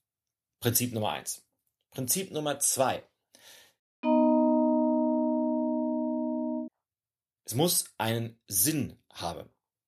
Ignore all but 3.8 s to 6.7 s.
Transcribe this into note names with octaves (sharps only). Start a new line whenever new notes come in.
B3 D#4 D#5 A#5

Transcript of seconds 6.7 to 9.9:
Es muss einen Sinn haben.